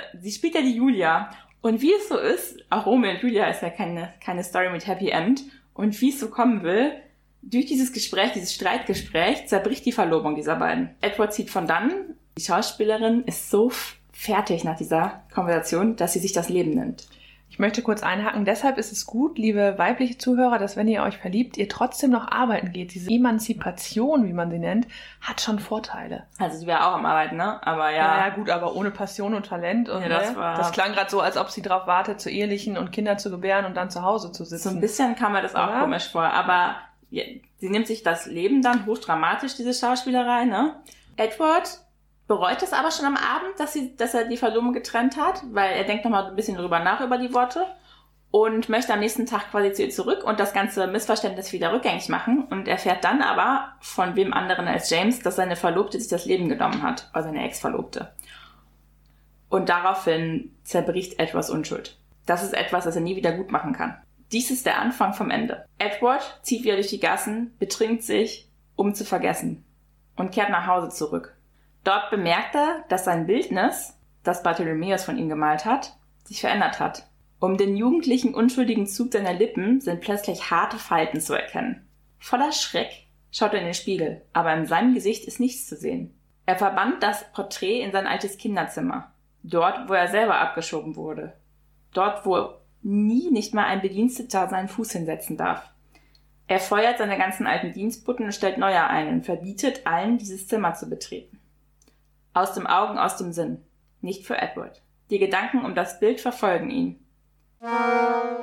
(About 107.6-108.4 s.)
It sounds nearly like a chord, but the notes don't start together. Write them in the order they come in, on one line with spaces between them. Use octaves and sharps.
A#3 A#4 B3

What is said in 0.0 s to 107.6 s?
Sie spielt ja die Julia. Und wie es so ist, auch Romeo und Julia ist ja keine, keine Story mit Happy End. Und wie es so kommen will, durch dieses Gespräch, dieses Streitgespräch, zerbricht die Verlobung dieser beiden. Edward zieht von dann. Die Schauspielerin ist so fertig nach dieser Konversation, dass sie sich das Leben nimmt. Ich möchte kurz einhaken. Deshalb ist es gut, liebe weibliche Zuhörer, dass wenn ihr euch verliebt, ihr trotzdem noch arbeiten geht. Diese Emanzipation, wie man sie nennt, hat schon Vorteile. Also sie wäre auch am Arbeiten, ne? Aber ja. Ja, ja gut, aber ohne Passion und Talent. Und Ja, das ne? war- das klang gerade so, als ob sie darauf wartet, zu ehelichen und Kinder zu gebären und dann zu Hause zu So ein sitzen. bisschen kam mir das auch Oder? komisch vor. Aber sie nimmt sich das Leben dann hochdramatisch, diese Schauspielerei, ne? Edward bereut es aber schon am Abend, dass, sie, dass er die Verlobung getrennt hat, weil er denkt nochmal ein bisschen drüber nach über die Worte und möchte am nächsten Tag quasi zu ihr zurück und das ganze Missverständnis wieder rückgängig machen und erfährt dann aber von wem anderen als James, dass seine Verlobte sich das Leben genommen hat, also seine Ex-Verlobte. Und daraufhin zerbricht Edwards Unschuld. Das ist etwas, das er nie wieder gut machen kann. Dies ist der Anfang vom Ende. Edward zieht wieder durch die Gassen, betrinkt sich, um zu vergessen und kehrt nach Hause zurück. Dort bemerkt er, dass sein Bildnis, das Bartholomäus von ihm gemalt hat, sich verändert hat. Um den jugendlichen, unschuldigen Zug seiner Lippen sind plötzlich harte Falten zu erkennen. Voller Schreck schaut er in den Spiegel, aber in seinem Gesicht ist nichts zu sehen. Er verbannt das Porträt in sein altes Kinderzimmer. Dort, wo er selber abgeschoben wurde. Dort, wo nie nicht mal ein Bediensteter seinen Fuß hinsetzen darf. Er feuert seine ganzen alten Dienstboten und stellt neue ein und verbietet allen, dieses Zimmer zu betreten. Aus dem Augen, aus dem Sinn. Nicht für Edward. Die Gedanken um das Bild verfolgen ihn.